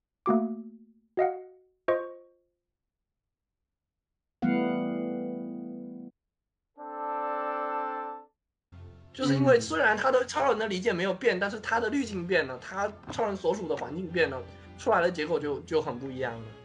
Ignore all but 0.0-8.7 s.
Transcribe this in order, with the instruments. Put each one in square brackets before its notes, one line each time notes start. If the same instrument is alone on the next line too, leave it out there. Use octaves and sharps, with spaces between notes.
[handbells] A3 A#3 F#4 D6
F#4 D#5 F5 F#5
F4 C5 D#5 C#6
[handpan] E3 G3 A3 B3 F5 F#5
[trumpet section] C4 D4 A4 D5 A5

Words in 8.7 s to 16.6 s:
就是因为嗯虽然他的超人的理解没有变，但是他的滤镜变了，他超人所属的环境变了，出来的结果就就很不一样了。